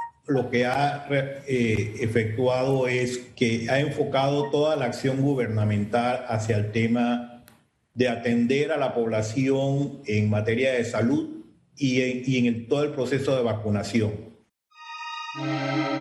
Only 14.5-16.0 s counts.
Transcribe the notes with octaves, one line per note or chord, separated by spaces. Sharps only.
A#5 D#6
C#3 D#4 E5 G5 E6 C7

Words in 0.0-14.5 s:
lo que ha eh, efectuado es que ha enfocado toda la acción gubernamental hacia el tema de atender a la población en materia de salud y en, todo el proceso de vacunación.